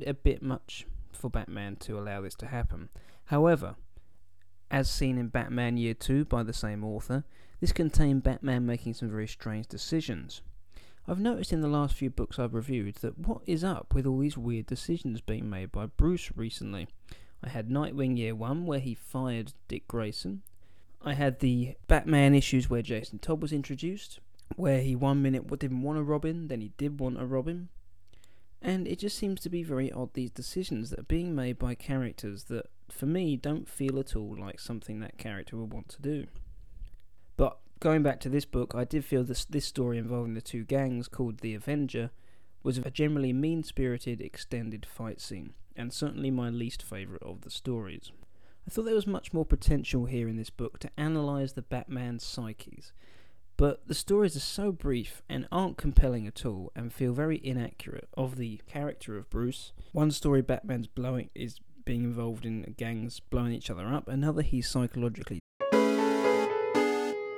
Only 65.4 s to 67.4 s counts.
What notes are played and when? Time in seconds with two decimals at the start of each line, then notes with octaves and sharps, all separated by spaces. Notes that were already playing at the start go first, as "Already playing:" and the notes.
65.60 C#5
65.72 A3 C#4 G#4 B4
65.98 A4
66.24 G#4 B4
66.50 A4
66.75 B3 D4 G#4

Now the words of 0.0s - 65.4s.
it a bit much for Batman to allow this to happen. However, as seen in Batman Year 2 by the same author, this contained Batman making some very strange decisions. I've noticed in the last few books I've reviewed that what is up with all these weird decisions being made by Bruce recently? I had Nightwing Year 1 where he fired Dick Grayson. I had the Batman issues where Jason Todd was introduced where he one minute didn't want a Robin, then he did want a Robin. And it just seems to be very odd these decisions that are being made by characters that, for me, don't feel at all like something that character would want to do. But going back to this book, I did feel this this story involving the two gangs called the Avenger was a generally mean-spirited extended fight scene, and certainly my least favourite of the stories. I thought there was much more potential here in this book to analyse the Batman's psyches, but the stories are so brief and aren't compelling at all and feel very inaccurate of the character of Bruce. One story Batman's blowing is being involved in gangs blowing each other up, another he's psychologically